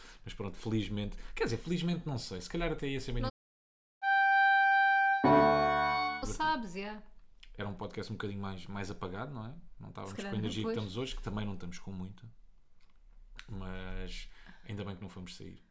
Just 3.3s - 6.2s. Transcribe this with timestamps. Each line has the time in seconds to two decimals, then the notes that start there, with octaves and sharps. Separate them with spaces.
4.03 G5
5.24 D2 F#5 C#6